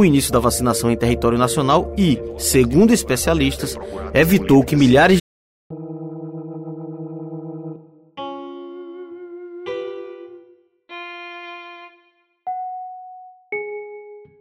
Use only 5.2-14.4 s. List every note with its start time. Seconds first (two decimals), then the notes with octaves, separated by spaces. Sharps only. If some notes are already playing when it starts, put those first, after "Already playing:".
5.70 D#3 E3
8.18 C#4 F4
9.66 G4 B4
10.91 F4
12.47 F#5
13.52 G#4 C#7